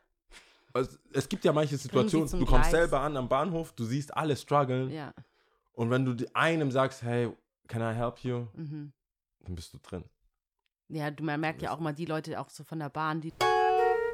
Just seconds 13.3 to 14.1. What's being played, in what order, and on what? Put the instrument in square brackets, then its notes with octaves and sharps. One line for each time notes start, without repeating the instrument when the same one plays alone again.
[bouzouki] F#4 [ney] A4 [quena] G#5
[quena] A#4